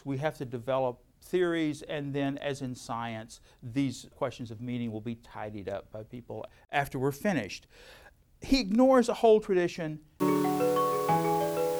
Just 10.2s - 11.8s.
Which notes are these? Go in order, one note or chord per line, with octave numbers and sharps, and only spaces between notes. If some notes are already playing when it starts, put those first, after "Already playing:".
Already playing: D3 F#3 C#6
G#4
F#5
B4
C#6
G#4
E3 G#5
G#4
D5
B4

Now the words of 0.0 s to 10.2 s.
We have to develop theories, and then, as in science, these questions of meaning will be tidied up by people after we're finished. He ignores a whole tradition